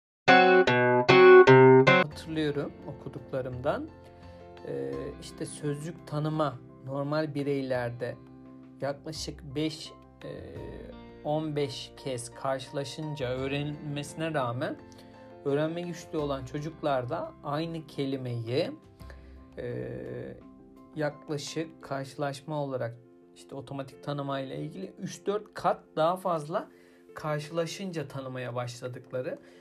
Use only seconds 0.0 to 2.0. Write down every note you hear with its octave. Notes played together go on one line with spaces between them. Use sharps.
F#3 C4 F#4
B2
F#3 C4 F#4
C3
F#3 C4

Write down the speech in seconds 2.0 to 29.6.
hatırlıyorum okuduklarımdan. E, işte sözcük tanıma normal bireylerde yaklaşık 5 15 e, kez karşılaşınca öğrenilmesine rağmen öğrenme güçlüğü olan çocuklarda aynı kelimeyi e, yaklaşık karşılaşma olarak işte otomatik tanıma ile ilgili 3-4 kat daha fazla karşılaşınca tanımaya başladıkları.